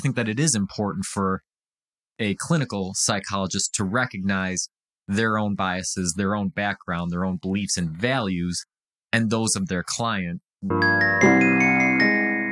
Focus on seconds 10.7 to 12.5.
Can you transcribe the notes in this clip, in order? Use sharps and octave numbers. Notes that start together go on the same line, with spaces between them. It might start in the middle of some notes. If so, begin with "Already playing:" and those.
Already playing: G2 F3 A#3
G#6
A#6
C2 C3 G3 C4 C7
D#7
C#7
C7
G#3 A#6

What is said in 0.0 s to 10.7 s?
think that it is important for a clinical psychologist to recognize their own biases, their own background, their own beliefs and values, and those of their client